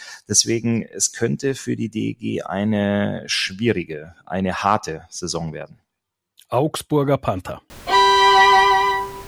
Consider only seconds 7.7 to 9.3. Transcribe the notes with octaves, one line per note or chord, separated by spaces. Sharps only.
G4 B5